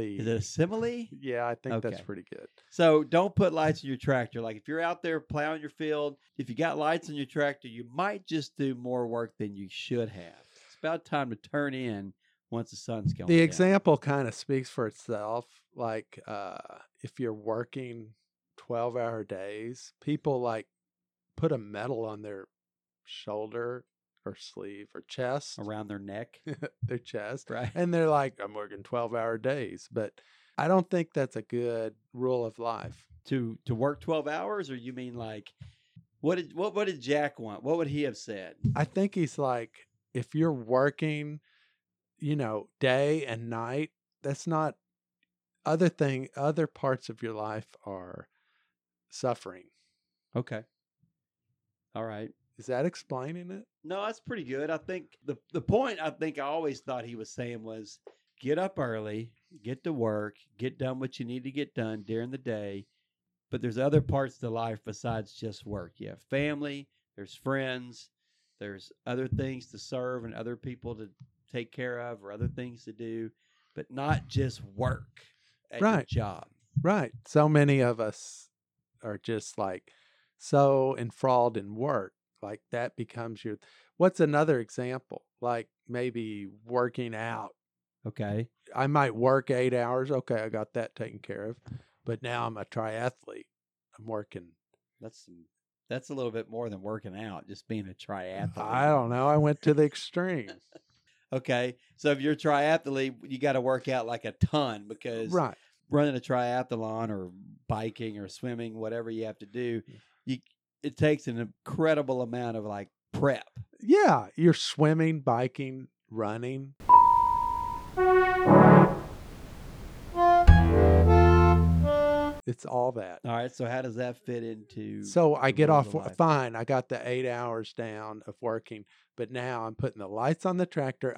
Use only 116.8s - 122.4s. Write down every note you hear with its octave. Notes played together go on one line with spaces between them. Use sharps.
A#5 B5
F#4
A2 D3 E3 F#3 G#3
F4
E2 G#5
G2 D3
F4 A4
D4